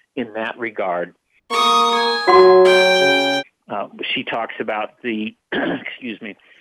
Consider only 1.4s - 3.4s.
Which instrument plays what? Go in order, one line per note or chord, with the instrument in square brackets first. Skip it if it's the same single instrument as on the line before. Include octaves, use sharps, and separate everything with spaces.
[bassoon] A#3 [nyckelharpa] C#6 D#6
[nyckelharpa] G#5
[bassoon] F#3 [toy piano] F#4 F#5 C6
[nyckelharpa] G5
[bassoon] C#3